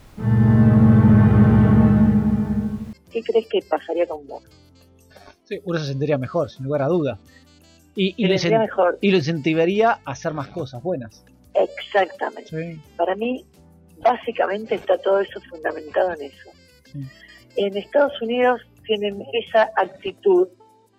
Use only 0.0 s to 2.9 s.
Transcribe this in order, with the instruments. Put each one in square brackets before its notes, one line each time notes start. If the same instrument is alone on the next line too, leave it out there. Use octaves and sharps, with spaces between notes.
[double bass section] C#2 G2 A#2 D#3 G#3 A3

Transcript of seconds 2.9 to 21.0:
¿Qué crees que pasaría con vos? Sí, uno se sentiría mejor, sin lugar a duda. Y, y, mejor. y lo incentivaría a hacer más cosas buenas. Exactamente. Para mí, básicamente está todo eso fundamentado en eso. En Estados Unidos tienen esa actitud,